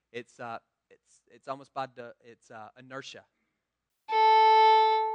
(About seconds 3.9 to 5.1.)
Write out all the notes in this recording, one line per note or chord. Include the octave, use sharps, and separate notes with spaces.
A4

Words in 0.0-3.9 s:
it's, uh, it's, it's almost by the, it's uh, inertia